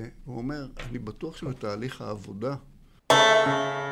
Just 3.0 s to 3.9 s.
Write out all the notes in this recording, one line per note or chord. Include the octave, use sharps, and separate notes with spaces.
C#3 A3
C#3